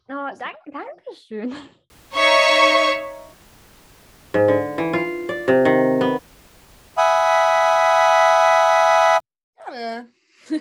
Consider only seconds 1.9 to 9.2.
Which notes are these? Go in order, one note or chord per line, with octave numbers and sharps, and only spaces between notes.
D#4 C#5 E5 C#6
G#2
D3
E3
F4
D5
C3
D#3
B3
E5 F#5 G#5 B5 D#6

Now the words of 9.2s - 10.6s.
Gerne.